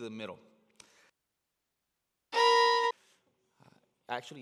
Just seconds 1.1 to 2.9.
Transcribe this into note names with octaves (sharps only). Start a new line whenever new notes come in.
A#4 B5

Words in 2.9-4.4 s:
Uh, actually,